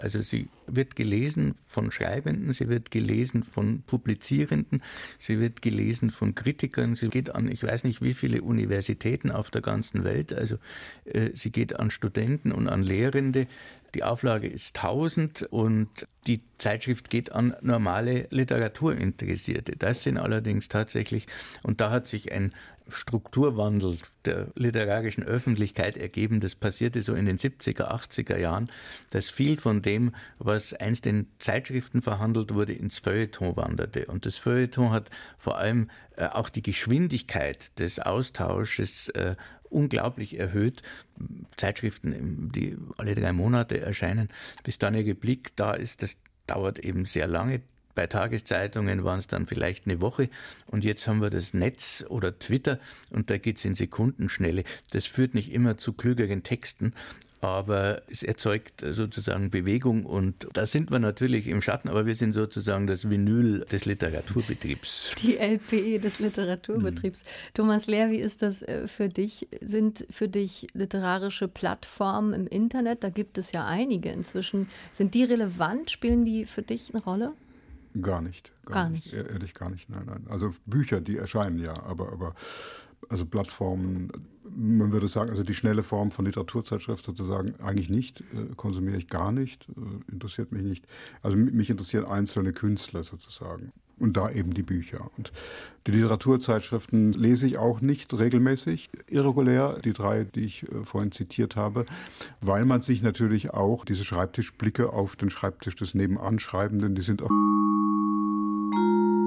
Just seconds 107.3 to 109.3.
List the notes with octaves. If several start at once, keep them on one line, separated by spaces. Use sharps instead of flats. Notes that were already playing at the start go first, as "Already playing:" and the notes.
Already playing: G#3 D#4 C#6
G#3 F4 A#5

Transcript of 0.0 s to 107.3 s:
Also sie wird gelesen von Schreibenden, sie wird gelesen von Publizierenden, sie wird gelesen von Kritikern, sie geht an, ich weiß nicht wie viele Universitäten auf der ganzen Welt, also äh, sie geht an Studenten und an Lehrende. Die Auflage ist 1000 und die Zeitschrift geht an normale Literaturinteressierte. Das sind allerdings tatsächlich, und da hat sich ein Strukturwandel der literarischen Öffentlichkeit ergeben. Das passierte so in den 70er, 80er Jahren, dass viel von dem, was einst in Zeitschriften verhandelt wurde, ins Feuilleton wanderte. Und das Feuilleton hat vor allem äh, auch die Geschwindigkeit des Austausches äh, unglaublich erhöht. Zeitschriften, die alle drei Monate erscheinen, bis dann ihr Blick da ist, das dauert eben sehr lange. Bei Tageszeitungen waren es dann vielleicht eine Woche und jetzt haben wir das Netz oder Twitter und da geht es in Sekundenschnelle. Das führt nicht immer zu klügeren Texten, aber es erzeugt sozusagen Bewegung und da sind wir natürlich im Schatten, aber wir sind sozusagen das Vinyl des Literaturbetriebs. Die LPE des Literaturbetriebs. Mhm. Thomas Lehr, wie ist das äh, für dich? Sind für dich literarische Plattformen im Internet, da gibt es ja einige inzwischen, sind die relevant? Spielen die für dich eine Rolle? Gar nicht. Gar, gar nicht. nicht. Ehrlich gar nicht, nein, nein. Also Bücher, die erscheinen ja, aber, aber also Plattformen, man würde sagen, also die schnelle Form von Literaturzeitschrift sozusagen eigentlich nicht, äh, konsumiere ich gar nicht, äh, interessiert mich nicht. Also mich interessieren einzelne Künstler sozusagen und da eben die Bücher. Und die Literaturzeitschriften lese ich auch nicht regelmäßig, irregulär, die drei, die ich äh, vorhin zitiert habe, weil man sich natürlich auch diese Schreibtischblicke auf den Schreibtisch des Nebenanschreibenden, die sind auch